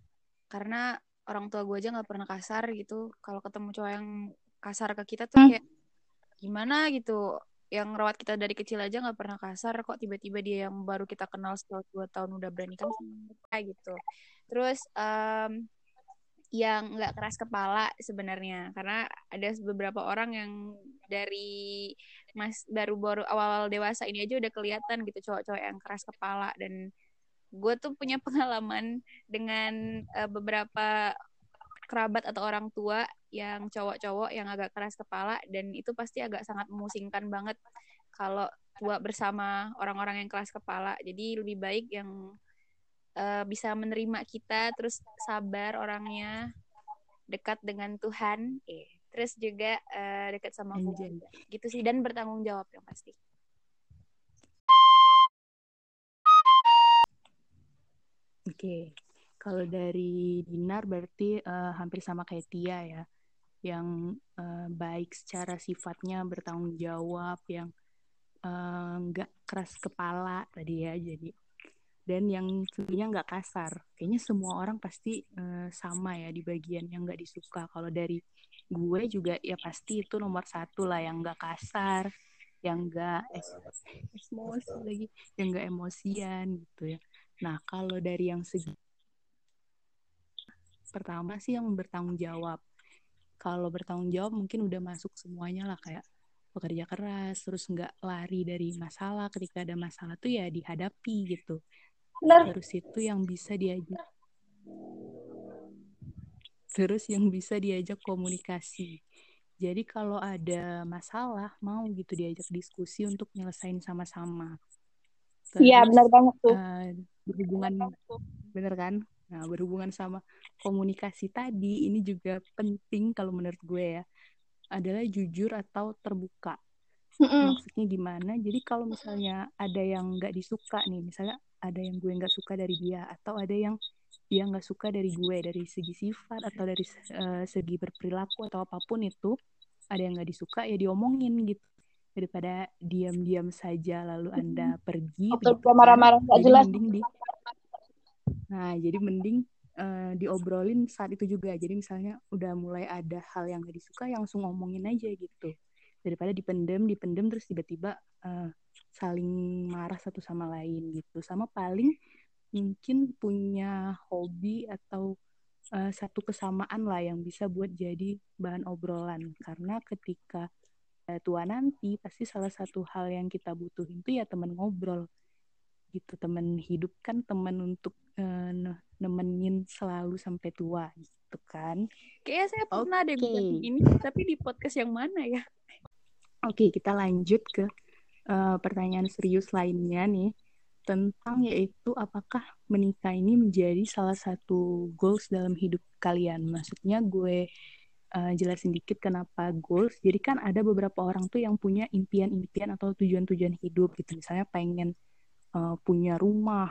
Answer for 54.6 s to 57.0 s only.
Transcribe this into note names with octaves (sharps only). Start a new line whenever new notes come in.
C6
D#6
C6
A#5